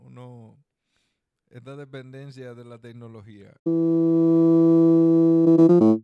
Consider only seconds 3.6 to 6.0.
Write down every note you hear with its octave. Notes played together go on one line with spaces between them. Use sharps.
E3
E3
E3
F3
A2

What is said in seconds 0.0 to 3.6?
uno, esta dependencia de la tecnología.